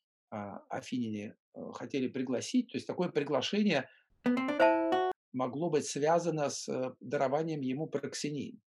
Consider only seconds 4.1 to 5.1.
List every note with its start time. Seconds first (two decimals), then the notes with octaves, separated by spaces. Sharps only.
4.26 B3
4.37 C4
4.48 D4
4.60 E4 C5 E5 A5
4.92 F#4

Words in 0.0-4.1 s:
а, афиняне э, хотели пригласить, то есть такое приглашение